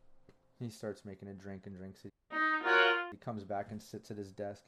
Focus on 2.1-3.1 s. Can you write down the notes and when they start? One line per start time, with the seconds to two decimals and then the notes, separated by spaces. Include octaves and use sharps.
2.32 D#4
2.63 F4 F#4 A#4 C#5 F#5